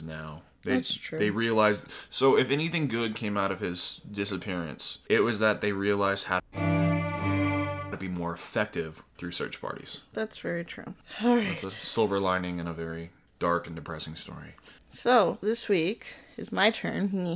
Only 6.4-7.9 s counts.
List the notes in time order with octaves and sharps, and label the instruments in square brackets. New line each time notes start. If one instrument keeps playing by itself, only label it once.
[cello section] G2 E3 D4
G2 D3 D4